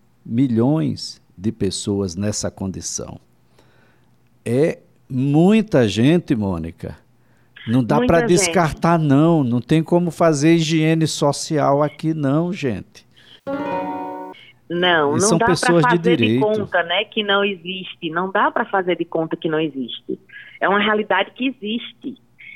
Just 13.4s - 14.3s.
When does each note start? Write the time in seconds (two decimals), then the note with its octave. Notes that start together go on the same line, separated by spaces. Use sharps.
13.47 C#4
13.53 D4
13.59 A#4
13.65 B4
13.72 F#3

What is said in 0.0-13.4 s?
milhões de pessoas nessa condição. É muita gente, Mônica. Não dá para descartar, não. Não tem como fazer higiene social aqui, não, gente.